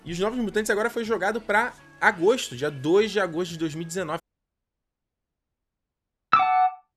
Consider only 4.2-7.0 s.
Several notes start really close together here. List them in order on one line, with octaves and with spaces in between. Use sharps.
E6 D6 F#5 A5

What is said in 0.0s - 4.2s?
E os Novos Mutantes agora foi jogado para agosto, dia 2 de agosto de 2019.